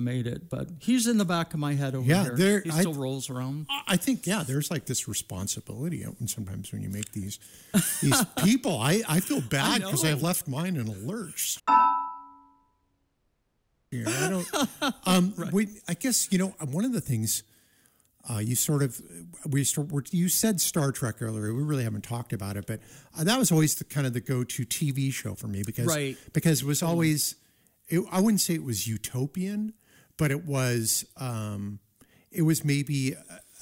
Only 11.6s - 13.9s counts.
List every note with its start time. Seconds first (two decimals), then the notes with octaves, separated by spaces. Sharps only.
11.68 C#4 A5 B5 E6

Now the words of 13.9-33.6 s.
You know, I don't. Um, we, I guess you know one of the things uh, you sort of we you said Star Trek earlier. We really haven't talked about it, but uh, that was always the kind of the go to TV show for me because Right. because it was always it, I wouldn't say it was utopian, but it was um, it was maybe a,